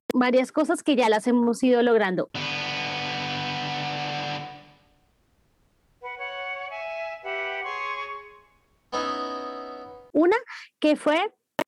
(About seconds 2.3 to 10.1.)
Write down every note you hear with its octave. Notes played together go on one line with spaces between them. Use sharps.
D3 B3
B4 F#5
C#5 F#5
E5 G#5
G4 B4 E5 F#5
G#4 C#5 C6 C#6
B3 C#4 D#4 E4 F#4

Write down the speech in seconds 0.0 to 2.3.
varias cosas que ya las hemos ido logrando.